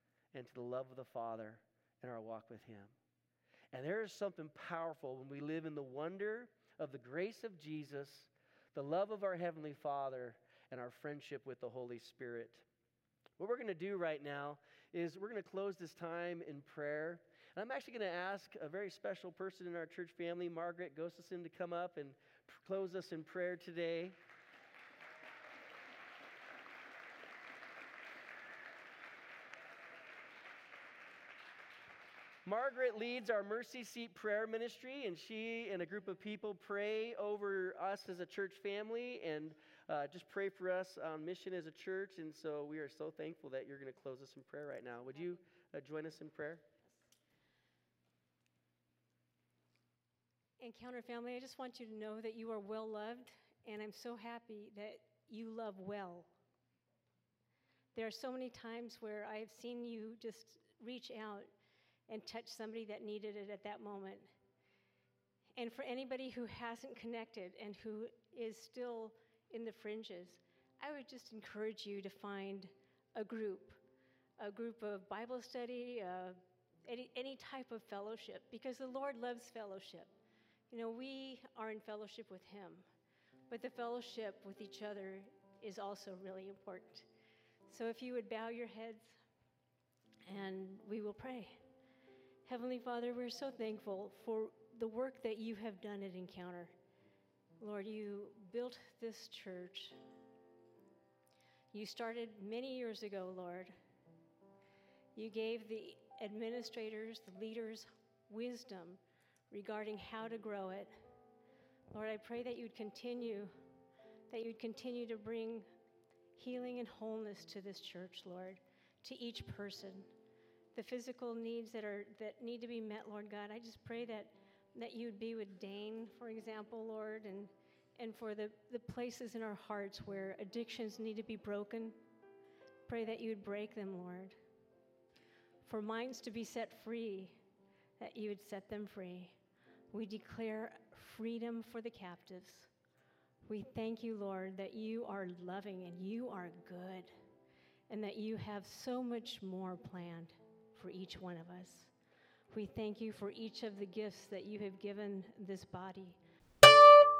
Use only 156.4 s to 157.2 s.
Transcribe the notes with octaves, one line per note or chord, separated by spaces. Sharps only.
D5